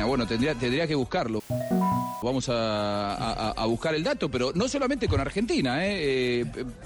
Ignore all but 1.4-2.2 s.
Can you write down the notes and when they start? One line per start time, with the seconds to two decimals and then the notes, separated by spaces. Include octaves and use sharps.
1.50 B2 D#5
1.60 E5
1.71 F#3 A#3 F#5
1.81 B5
1.92 B2